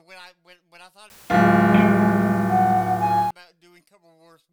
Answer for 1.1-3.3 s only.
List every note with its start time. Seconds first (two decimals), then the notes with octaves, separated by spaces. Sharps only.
1.30 D1 G#3 F4
1.74 G3
2.49 F#5
2.99 G#5